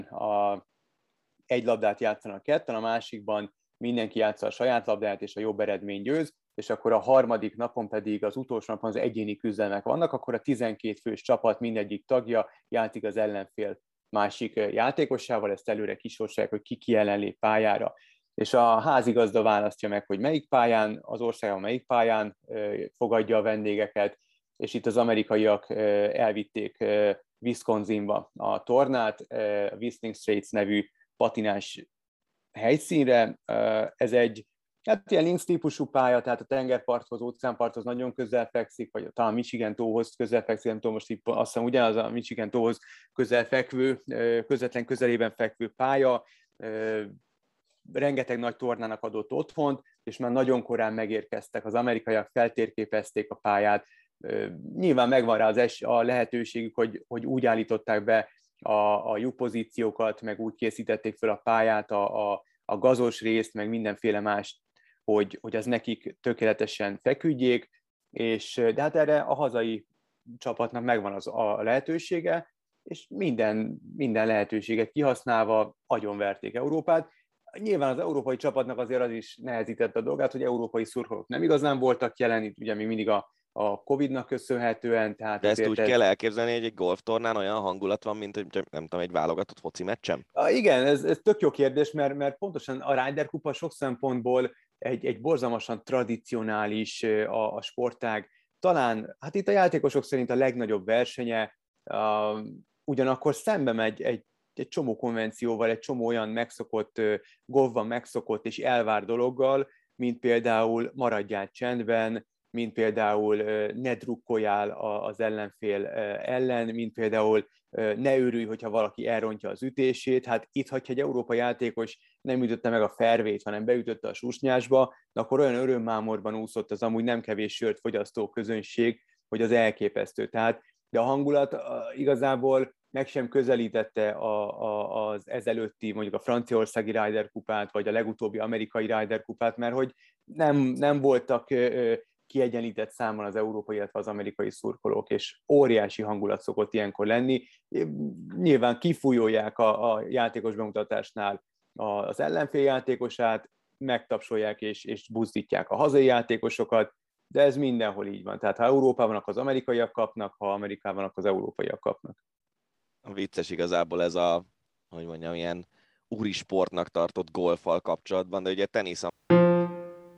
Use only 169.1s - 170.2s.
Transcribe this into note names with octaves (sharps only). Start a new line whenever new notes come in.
F3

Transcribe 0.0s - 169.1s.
a, egy labdát játszanak ketten, a másikban mindenki játsza a saját labdáját, és a jobb eredmény győz, és akkor a harmadik napon pedig az utolsó napon az egyéni küzdelmek vannak, akkor a 12 fős csapat mindegyik tagja játszik az ellenfél másik játékosával, ezt előre kisorsolják, hogy ki ki jelenlép pályára. És a házigazda választja meg, hogy melyik pályán, az országban melyik pályán fogadja a vendégeket, és itt az amerikaiak elvitték Wisconsinba a tornát, a Whistling Straits nevű patinás helyszínre. Ez egy hát ilyen links típusú pálya, tehát a tengerparthoz, óceánparthoz nagyon közel fekszik, vagy talán Michigan tóhoz közel fekszik, nem tudom, most itt azt hiszem ugyanaz a Michigan tóhoz közel fekvő, közvetlen közelében fekvő pálya, rengeteg nagy tornának adott otthont, és már nagyon korán megérkeztek. Az amerikaiak feltérképezték a pályát, nyilván megvan rá az es, a lehetőségük, hogy, hogy úgy állították be a, a lyuk pozíciókat, meg úgy készítették fel a pályát, a, a, a gazos részt, meg mindenféle más, hogy, hogy az nekik tökéletesen feküdjék, és de hát erre a hazai csapatnak megvan az a lehetősége, és minden, minden lehetőséget kihasználva agyonverték Európát. Nyilván az európai csapatnak azért az is nehezítette a dolgát, hogy európai szurkolók nem igazán voltak jelen, itt ugye még mindig a a Covid-nak köszönhetően. Tehát De ezt úgy ez... kell elképzelni, hogy egy golftornán olyan hangulat van, mint hogy nem tudom, egy válogatott foci meccsem? A, igen, ez, ez tök jó kérdés, mert, mert pontosan a Ryder Kupa sok szempontból egy, egy borzalmasan tradicionális a, a sportág. Talán, hát itt a játékosok szerint a legnagyobb versenye, a, ugyanakkor szembe megy egy, egy csomó konvencióval, egy csomó olyan megszokott, golfban megszokott és elvár dologgal, mint például maradjál csendben, mint például ne drukkoljál az ellenfél ellen, mint például ne örülj, hogyha valaki elrontja az ütését. Hát itt, hogyha egy európai játékos nem ütötte meg a fervét, hanem beütötte a susnyásba, akkor olyan örömmámorban úszott az amúgy nem kevés sört fogyasztó közönség, hogy az elképesztő. Tehát, de a hangulat igazából meg sem közelítette a, a, az ezelőtti, mondjuk a franciaországi Ryder kupát, vagy a legutóbbi amerikai Ryder kupát, mert hogy nem, nem voltak kiegyenlített számon az európai, illetve az amerikai szurkolók, és óriási hangulat szokott ilyenkor lenni. Nyilván kifújolják a, a játékos bemutatásnál az ellenfél játékosát, megtapsolják és, és buzdítják a hazai játékosokat, de ez mindenhol így van. Tehát ha Európában, az amerikaiak kapnak, ha Amerikában, az európaiak kapnak. Vicces igazából ez a, hogy mondjam, ilyen úri sportnak tartott golfal kapcsolatban, de ugye tenisz a